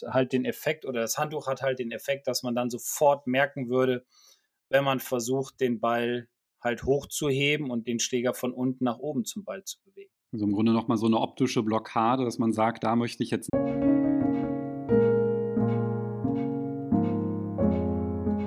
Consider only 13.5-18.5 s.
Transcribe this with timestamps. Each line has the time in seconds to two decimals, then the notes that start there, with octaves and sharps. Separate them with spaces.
13.53 C#3 A#3 C#5
13.70 C#4
13.82 C#4
13.87 D#4
14.04 D#4
14.21 C#3 A#3 C#4
14.43 C#4
14.88 A#2 G#3 A#4
15.56 A#2 G#3
16.24 C#3 A#3
16.91 G#2 F3 A#3
17.58 F2 F3 G#3 C#5
18.26 G#3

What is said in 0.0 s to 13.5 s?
halt den Effekt oder das Handtuch hat halt den Effekt, dass man dann sofort merken würde, wenn man versucht, den Ball halt hochzuheben und den Schläger von unten nach oben zum Ball zu bewegen. Also im Grunde nochmal so eine optische Blockade, dass man sagt, da möchte ich jetzt